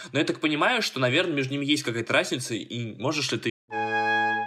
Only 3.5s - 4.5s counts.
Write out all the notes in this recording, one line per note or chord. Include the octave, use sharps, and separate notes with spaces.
A2 G#5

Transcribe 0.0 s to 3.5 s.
Но я так понимаю, что, наверное, между ними есть какая-то разница, и можешь ли ты